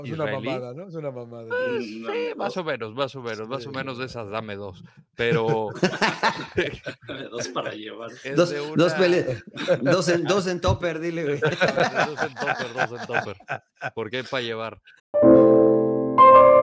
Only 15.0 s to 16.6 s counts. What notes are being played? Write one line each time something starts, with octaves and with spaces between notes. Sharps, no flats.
D5
C3 A3 C4 E4 C5
C5 C6
D5 D6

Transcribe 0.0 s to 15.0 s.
mamada, ¿no? Es una mamada. Pues, sí, más o menos, más o menos, más o menos de esas, dame dos. Pero. dame dos para llevar. Dos, dos, dos, en, dos en topper, dile, güey. dos en topper, dos en topper. Porque hay para llevar.